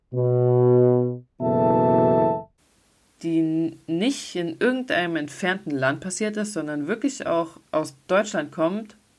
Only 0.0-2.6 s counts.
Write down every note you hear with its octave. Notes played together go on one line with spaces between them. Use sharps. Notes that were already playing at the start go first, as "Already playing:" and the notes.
B2
F#1 B2 E3 A4 E5 A5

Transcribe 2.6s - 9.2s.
die nicht in irgendeinem entfernten Land passiert ist, sondern wirklich auch aus Deutschland kommt.